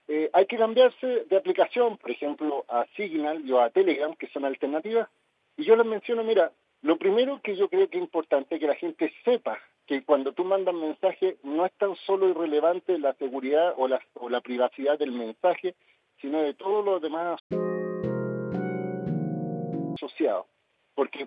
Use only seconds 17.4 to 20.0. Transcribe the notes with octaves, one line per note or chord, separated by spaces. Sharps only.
F3 G#3 F#4 G#4 C5 D#5
C3 G#3 E4 A#4 C5
F#3 D4 G4 F#5
D#3 F3 A#3
C#4 E4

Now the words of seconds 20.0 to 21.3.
asociados. Porque,